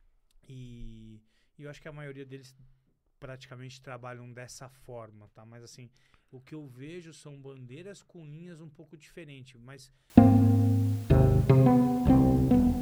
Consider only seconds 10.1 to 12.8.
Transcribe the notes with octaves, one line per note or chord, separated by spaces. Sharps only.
G#2 A#3 C4
G#1 D#2 C3
C3
B3
D1 C2 C#3 C4
D#1 B3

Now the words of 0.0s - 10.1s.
E, e eu acho que a maioria deles praticamente trabalham dessa forma, tá? Mas assim, o que eu vejo são bandeiras com linhas um pouco diferentes, mas